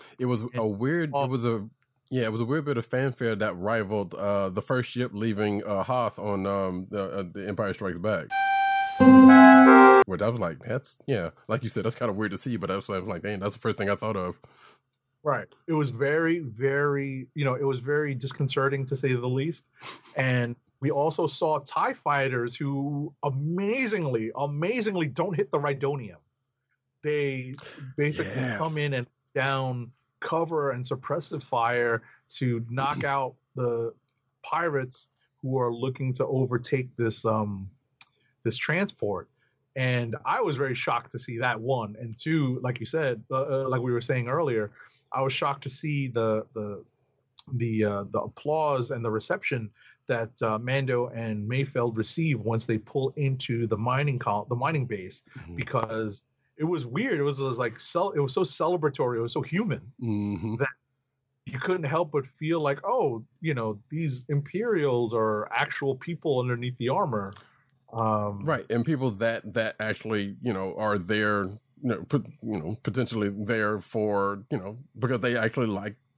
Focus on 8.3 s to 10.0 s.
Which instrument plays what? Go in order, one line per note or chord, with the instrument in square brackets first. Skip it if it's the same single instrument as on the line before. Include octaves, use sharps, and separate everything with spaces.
[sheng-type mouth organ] G5
[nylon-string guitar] C4 [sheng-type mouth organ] C5
[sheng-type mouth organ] E5 F#5 G#5
G4 A#4 C5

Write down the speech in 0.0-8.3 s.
it was a weird. It was a yeah, it was a weird bit of fanfare that rivaled uh, the first ship leaving uh, Hoth on um, the, uh, the Empire Strikes Back.